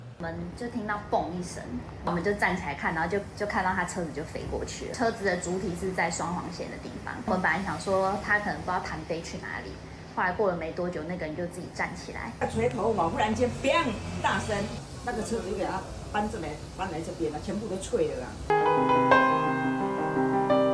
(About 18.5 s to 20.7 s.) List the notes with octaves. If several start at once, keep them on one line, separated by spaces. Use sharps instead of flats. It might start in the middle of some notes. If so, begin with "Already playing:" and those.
Already playing: D#3 G#4
D#3
B4
C3
B4
C3
C3 C5
D#3
C3
C3
G3
D#3
C3
G3
C3 D5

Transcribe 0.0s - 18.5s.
我们就听到嘣一声，我们就站起来看，然后就就看到他车子就飞过去了。车子的主体是在双黄线的地方。我们本来想说他可能不知道弹飞去哪里，后来过了没多久，那个人就自己站起来，他垂头嘛，忽然间嘣大声，那个车子就给他。搬这来，搬来这边了，全部都脆了啦。